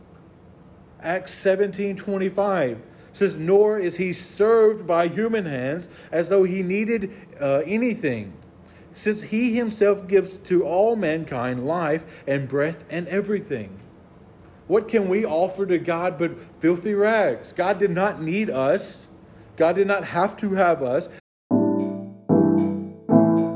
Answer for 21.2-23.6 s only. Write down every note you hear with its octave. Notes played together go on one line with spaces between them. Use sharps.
A2 G3 D4
G2 E3 A3
A2 E3 A3